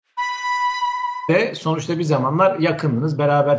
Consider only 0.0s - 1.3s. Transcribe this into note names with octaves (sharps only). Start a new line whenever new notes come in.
B5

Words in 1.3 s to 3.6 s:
de sonuçta bir zamanlar yakındınız, beraber